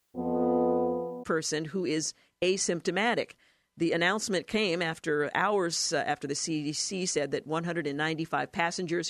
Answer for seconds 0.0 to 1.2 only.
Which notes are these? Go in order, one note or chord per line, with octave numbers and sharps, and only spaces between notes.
F2 F3 B3